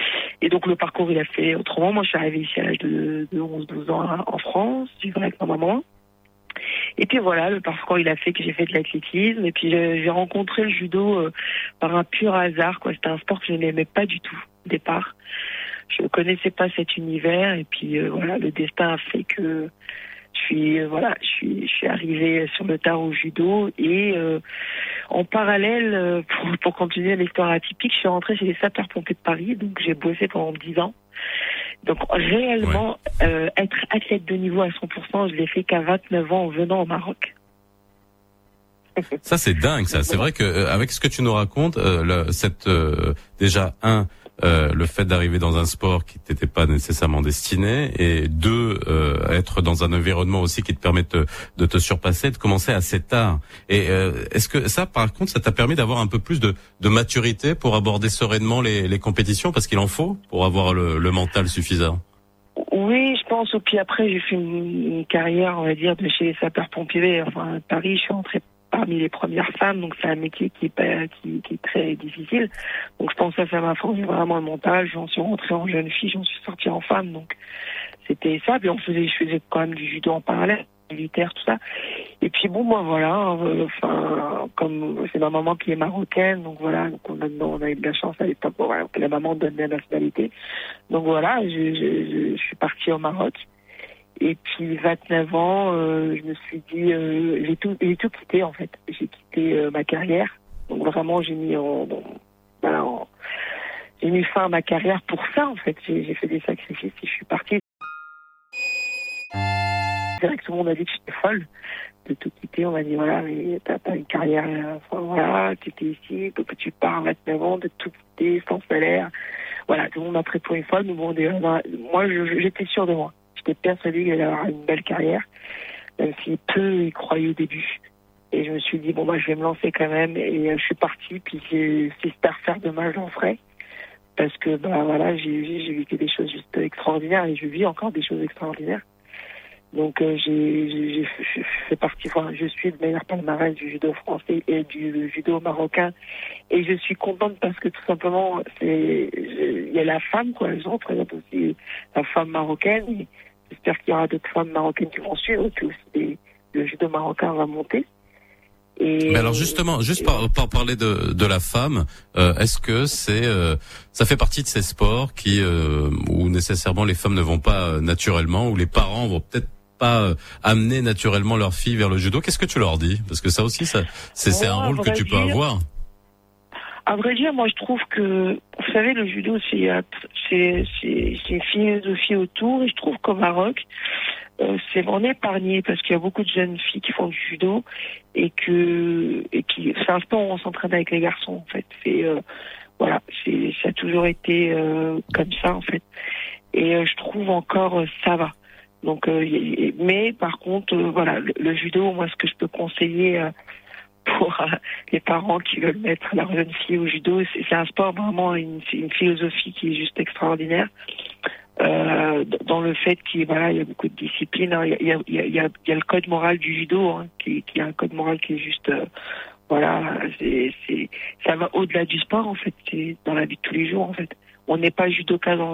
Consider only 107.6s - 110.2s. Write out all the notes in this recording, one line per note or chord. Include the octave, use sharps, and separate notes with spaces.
D#6 F6
D#7
G2 F5 A5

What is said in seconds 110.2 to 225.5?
C'est vrai que tout le monde a dit que j'étais folle de tout quitter. On m'a dit voilà, mais t'as pas une carrière, enfin, voilà, tu étais ici, que tu pars à 29 ans, de tout quitter sans salaire? Voilà, tout le monde m'a pris pour une folle. Mais bon, moi, j'étais sûre de moi. J'étais persuadée qu'il allait avoir une belle carrière même si peu y croyaient au début. Et je me suis dit, bon, moi, je vais me lancer quand même. Et euh, je suis partie, puis j'espère faire de mal, j'en ferai. Parce que, bah voilà, j'ai vécu des choses juste extraordinaires et je vis encore des choses extraordinaires. Donc, euh, j'ai fait partie, je suis de meilleur palmarès du judo français et du judo marocain. Et je suis contente parce que tout simplement, il y a la femme, quoi. Je représente aussi la femme marocaine j'espère qu'il y aura d'autres femmes marocaines qui vont suivre, aussi le judo marocain va monter. Mais alors justement, juste par, par parler de, de la femme, euh, est-ce que c'est euh, ça fait partie de ces sports qui euh, où nécessairement les femmes ne vont pas naturellement, où les parents vont peut-être pas amener naturellement leur fille vers le judo? Qu'est-ce que tu leur dis? Parce que ça aussi, ça c'est un rôle que tu peux avoir. À vrai dire, moi je trouve que, vous savez, le judo, c'est une philosophie autour, et je trouve qu'au Maroc, euh, c'est vraiment épargné parce qu'il y a beaucoup de jeunes filles qui font du judo et que et qui c'est un sport où on s'entraîne avec les garçons en fait. C'est euh, voilà, c'est ça a toujours été euh, comme ça en fait. Et je trouve encore ça va. Donc, mais par contre, voilà, le, judo, moi, ce que je peux conseiller pour les parents qui veulent mettre leur jeune fille au judo. C'est un sport vraiment, une, une philosophie qui est juste extraordinaire. Euh, dans le fait qu'il y a beaucoup de disciplines. Il, y a, le code moral du judo, hein, qui, est un code moral qui est juste, euh, voilà, ça va au-delà du sport en fait. C'est dans la vie de tous les jours en fait. On n'est pas judoka